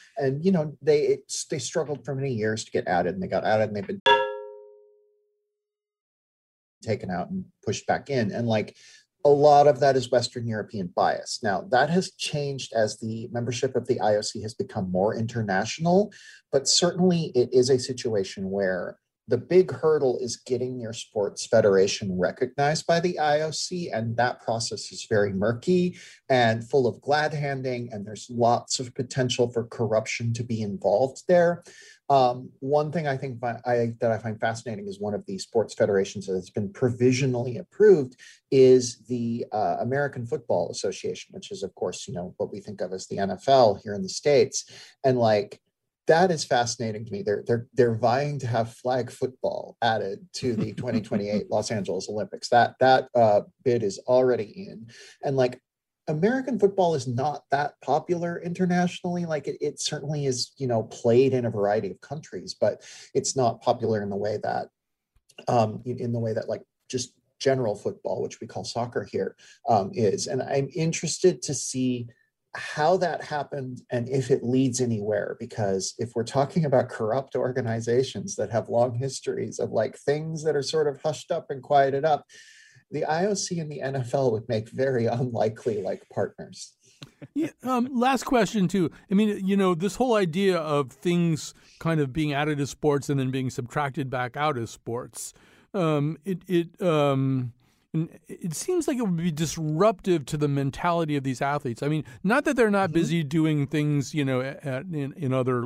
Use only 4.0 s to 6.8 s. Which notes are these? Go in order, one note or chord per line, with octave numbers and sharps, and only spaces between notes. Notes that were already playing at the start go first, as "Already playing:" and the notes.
G#4 C5 A#5